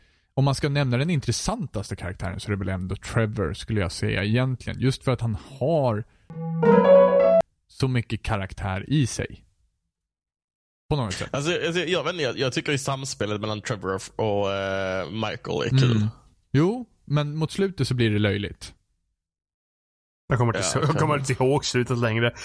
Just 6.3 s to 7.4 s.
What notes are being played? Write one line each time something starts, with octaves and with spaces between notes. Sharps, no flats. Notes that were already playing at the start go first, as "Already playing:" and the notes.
Already playing: E3
G#3 A#4
F#3 B4
C#5
B4
C#5
E5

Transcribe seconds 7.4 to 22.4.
så mycket karaktär i sig. På något sätt. Alltså, alltså, jag, vet inte, jag, jag tycker ju samspelet mellan Trevor och eh, Michael är kul. Mm. Jo, men mot slutet så blir det löjligt. Jag kommer inte, Ja, jag kommer inte ihåg slutet längre.